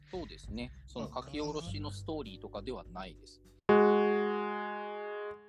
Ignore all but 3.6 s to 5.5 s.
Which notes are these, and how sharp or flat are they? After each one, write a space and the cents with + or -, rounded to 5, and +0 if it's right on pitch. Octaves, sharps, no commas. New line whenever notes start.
G#3 +0 F#4 +0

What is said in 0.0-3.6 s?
そうですね。その書き下ろしのストーリーとかではないです。